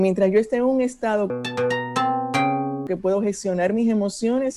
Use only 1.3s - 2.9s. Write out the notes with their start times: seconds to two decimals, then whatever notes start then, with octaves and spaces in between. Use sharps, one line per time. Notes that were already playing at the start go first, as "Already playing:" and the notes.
Already playing: B2
1.45 A5
1.57 B2
1.70 A#5
1.96 C4 A5
2.34 C#3 G5